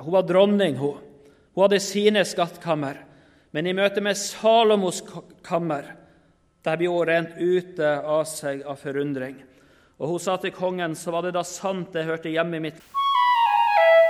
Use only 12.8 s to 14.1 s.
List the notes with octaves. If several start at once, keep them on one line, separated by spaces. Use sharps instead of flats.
C#6
B5
A#5
G#5
A#5
G#5
E5